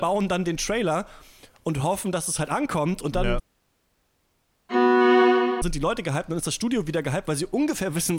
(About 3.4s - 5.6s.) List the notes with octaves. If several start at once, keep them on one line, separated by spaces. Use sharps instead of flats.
B3 F#4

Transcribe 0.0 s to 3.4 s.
bauen dann den Trailer und hoffen, dass es halt ankommt und dann Ja.